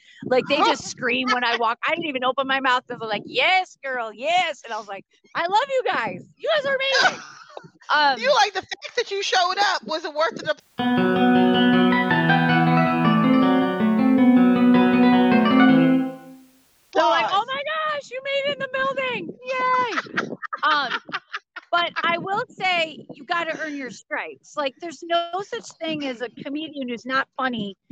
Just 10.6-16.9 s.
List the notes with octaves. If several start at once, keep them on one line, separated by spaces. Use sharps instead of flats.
B3
F#3
B3
F#3
B3
F#3
B3 B5
E3 A5
B3 G5
E3 F#5
B3
E5
E3
A3 D5
C4
D5
F#3
F#3
A3
C4
B3
F#3
B3
F#3 B4
B3
B4
F#3
A3 C5
D5
C4
F#5
E3